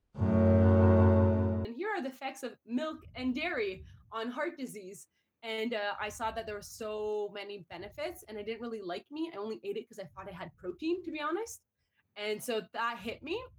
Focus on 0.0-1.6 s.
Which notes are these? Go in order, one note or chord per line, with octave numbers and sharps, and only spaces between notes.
F#2 A2